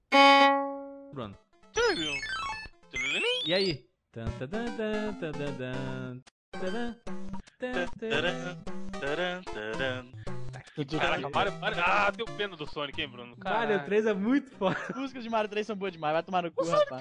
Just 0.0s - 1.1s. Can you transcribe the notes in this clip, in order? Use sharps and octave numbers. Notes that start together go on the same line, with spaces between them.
C#4